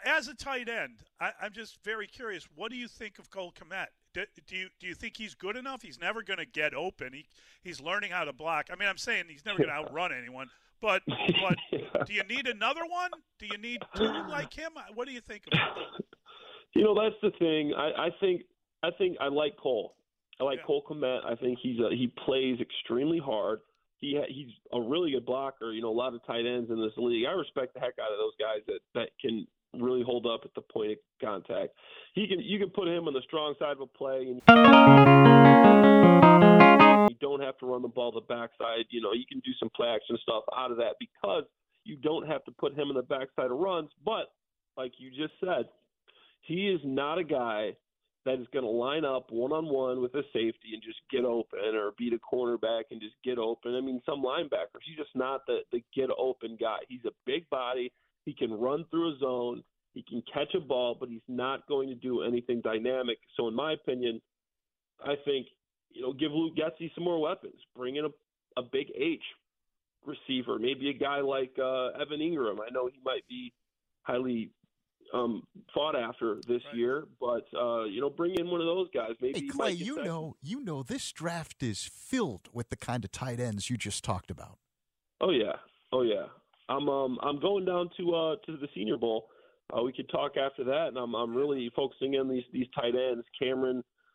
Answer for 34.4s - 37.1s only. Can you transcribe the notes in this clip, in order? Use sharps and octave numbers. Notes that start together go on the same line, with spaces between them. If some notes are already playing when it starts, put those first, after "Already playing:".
A#3 F5
D#5
C#5
C#4
A#4 D#5
C#3
G#4
C#3 F4
A#3
C#4
G#3
C#4
F3
F3 D#4
G#3
C#4 F4
G#3 D#4 G#4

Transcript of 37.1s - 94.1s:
you don't have to run the ball the backside. You know, you can do some play action stuff out of that because you don't have to put him in the backside of runs. But like you just said, he is not a guy that is going to line up one on one with a safety and just get open or beat a cornerback and just get open. I mean, some linebackers, he's just not the, the get open guy. He's a big body. He can run through a zone. He can catch a ball, but he's not going to do anything dynamic. So, in my opinion, I think, you know, give Luke Getsy some more weapons. Bring in a, a big H receiver, maybe a guy like uh, Evan Engram. I know he might be highly um, fought after this Right. year. But uh, you know, bring in one of those guys. Maybe Hey Clay, you that- know, you know, this draft is filled with the kind of tight ends you just talked about. Oh yeah, oh yeah. I'm um I'm going down to uh to the Senior Bowl. Uh, we could talk after that, and I'm I'm really focusing on these these tight ends. Cameron